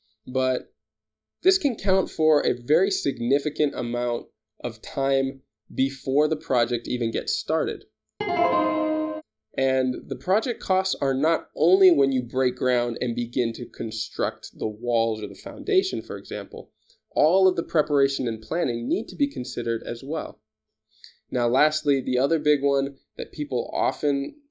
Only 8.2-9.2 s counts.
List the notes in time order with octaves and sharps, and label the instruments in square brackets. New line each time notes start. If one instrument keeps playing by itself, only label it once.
[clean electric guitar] G#4
F4
E4
C5
D#4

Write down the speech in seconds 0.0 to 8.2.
but this can count for a very significant amount of time before the project even gets started.